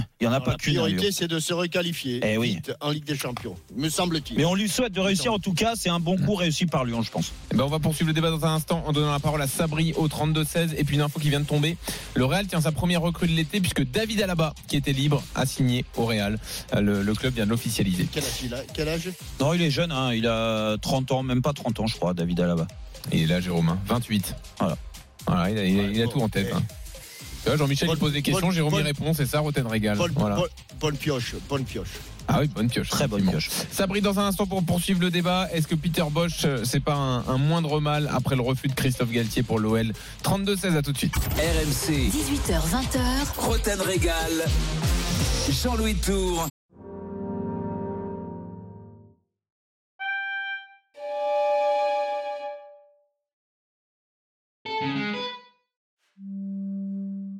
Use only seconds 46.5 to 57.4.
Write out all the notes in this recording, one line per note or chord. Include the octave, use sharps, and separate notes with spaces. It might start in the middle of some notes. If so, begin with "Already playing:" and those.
G#1 F2 F3 G3 A#3
G5
D5 G#5
A4
C#3
G#3
B4
G3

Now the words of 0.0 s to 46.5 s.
Il y en a Alors, pas la qu'une. Lyon. priorité, c'est de se requalifier Eh oui. en Ligue des Champions, me semble-t-il. Mais on lui souhaite de réussir. En tout cas, c'est un bon coup réussi par Lyon, je pense. Eh ben, on va poursuivre le débat dans un instant en donnant la parole à Sabri au 32-16 et puis une info qui vient de tomber. Le Real tient sa première recrue de l'été puisque David Alaba, qui était libre, a signé au Real. Euh, Le, le club vient de l'officialiser. Quel âge il a? Quel âge? Non, il est jeune, hein. il a 30 ans, même pas 30 ans, je crois, David Alaba. Et là, Jérôme, hein, 28. Voilà. Voilà, il a, il a- il a Ouais, tout en tête. hein. Jean-Michel il pose des questions, Jérôme y répond, c'est ça, Roten régale. bonne, Voilà. pioche, bonne pioche. Ah oui, bonne pioche. Très bonne pioche. Sabri, dans un instant pour poursuivre le débat, est-ce que Peter Bosch, euh, c'est pas un, un moindre mal après le refus de Christophe Galtier pour l'OL 32-16 à tout de suite. RMC, 18h20h, Roten Régal. Jean-Louis Tour.